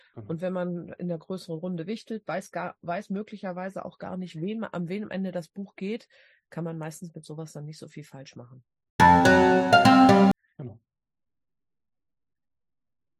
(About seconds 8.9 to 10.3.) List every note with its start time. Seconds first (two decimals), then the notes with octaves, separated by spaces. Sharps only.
9.00 F2
9.25 F#3
9.73 F5
9.85 C4
10.09 G3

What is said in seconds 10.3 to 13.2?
Genau.